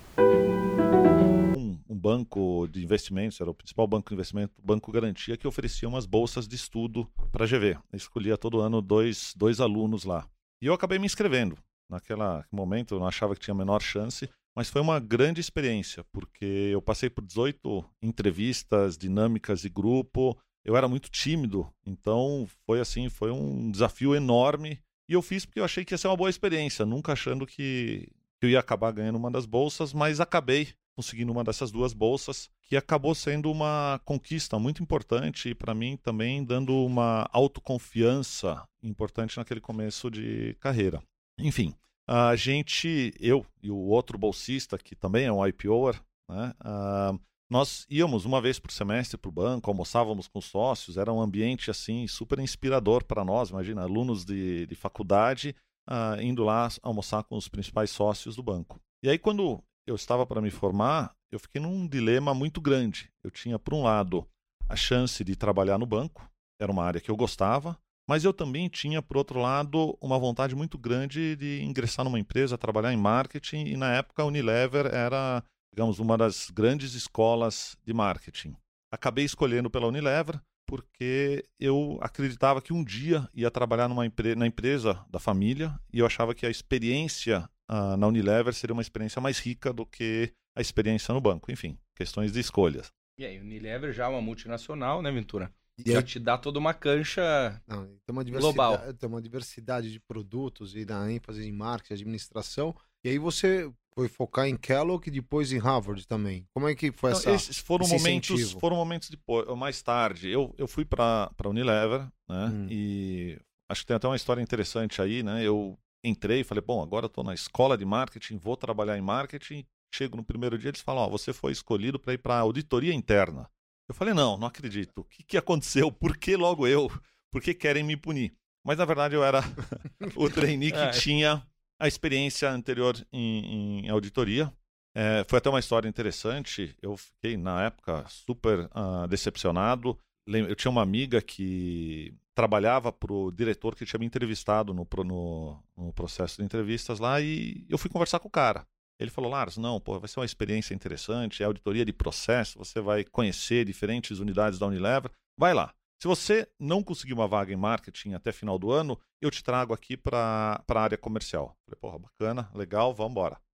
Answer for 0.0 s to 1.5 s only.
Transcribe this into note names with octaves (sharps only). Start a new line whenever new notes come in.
A2 G4 B4
B1
B1
G3
A2 E4
B1 F#4
E2 E4 G4
F#3